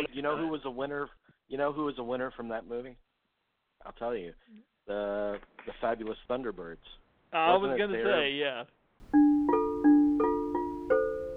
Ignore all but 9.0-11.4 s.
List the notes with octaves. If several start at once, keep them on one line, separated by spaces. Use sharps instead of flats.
D4
F4 A4
D4
F4 A4
F4
A4 C5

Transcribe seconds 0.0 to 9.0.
You know who was a winner? You know who was a winner from that movie? I'll tell you. The the Fabulous Thunderbirds. I was Wasn't it going to say, yeah.